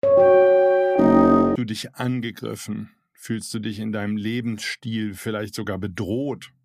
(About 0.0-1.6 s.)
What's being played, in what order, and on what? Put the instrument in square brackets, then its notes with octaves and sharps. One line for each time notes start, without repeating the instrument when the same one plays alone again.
[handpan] C#5
[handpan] F#4 C#5 [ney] G5
[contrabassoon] F#1 [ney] D#4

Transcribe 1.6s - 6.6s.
du dich angegriffen? Fühlst du dich in deinem Lebensstil vielleicht sogar bedroht?